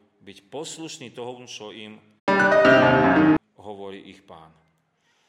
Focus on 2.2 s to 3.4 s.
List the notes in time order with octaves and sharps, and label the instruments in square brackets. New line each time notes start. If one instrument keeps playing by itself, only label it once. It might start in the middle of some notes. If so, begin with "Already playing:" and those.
[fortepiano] G3
F#6
D#5
C3
D#2
F#2
D#3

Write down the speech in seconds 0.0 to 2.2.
byť poslušní toho, čo im